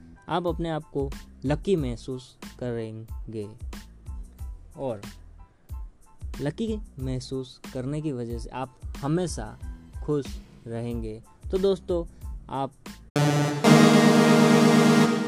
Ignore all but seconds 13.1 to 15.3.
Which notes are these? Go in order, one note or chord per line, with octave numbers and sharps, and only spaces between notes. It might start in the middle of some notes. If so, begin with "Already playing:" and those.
D3
D#3 G#3 A#3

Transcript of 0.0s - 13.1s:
आप अपने आप को लकी महसूस करेंगे। और लकी महसूस करने की वजह से आप हमेशा खुश रहेंगे। तो दोस्तों, आप